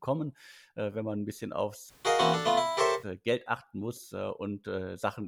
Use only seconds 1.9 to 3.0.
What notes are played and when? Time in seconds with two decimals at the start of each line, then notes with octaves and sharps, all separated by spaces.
2.05 F#4 G#4 A#4 D#5 F5
2.19 E3 A#3 C4 C#4 F#4
2.33 D4 A4
2.46 A3 B3 F4
2.57 E4
2.77 G4 A4 A#4 C5 C#5 E5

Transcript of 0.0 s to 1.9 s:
kommen, äh, wenn man ein bisschen aufs